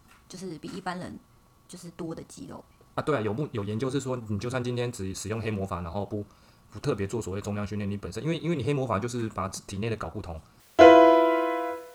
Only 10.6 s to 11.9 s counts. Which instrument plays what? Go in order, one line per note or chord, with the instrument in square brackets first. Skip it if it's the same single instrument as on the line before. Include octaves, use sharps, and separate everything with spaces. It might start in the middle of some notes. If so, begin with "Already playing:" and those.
[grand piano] E4 F4 B4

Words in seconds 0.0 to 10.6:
就是比一般人就是多的肌肉。啊，对啊，有目有研究是说，你就算今天只使用黑魔法，然后不不特别做所谓重量训练，你本身因为因为你黑魔法就是把体内的睾固酮